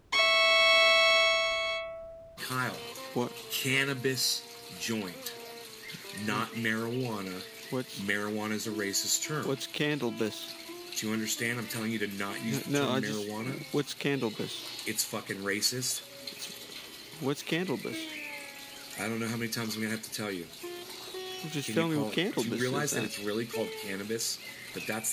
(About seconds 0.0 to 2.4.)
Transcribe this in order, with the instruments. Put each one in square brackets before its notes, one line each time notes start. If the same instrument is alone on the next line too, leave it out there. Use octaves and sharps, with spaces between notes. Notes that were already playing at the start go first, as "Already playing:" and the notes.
[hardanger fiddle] E5 C#6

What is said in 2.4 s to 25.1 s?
Kyle. What? Cannabis joint, not marijuana. What? Marijuana is a racist term. what's cannabis? Do you understand? I'm telling you to not use the No, term I just. marijuana. What's cannabis? It's fucking racist. What's cannabis? I don't know how many times I'm gonna have to tell you. Just tell you me what cannabis Do you realize that then. it's really called cannabis? But that's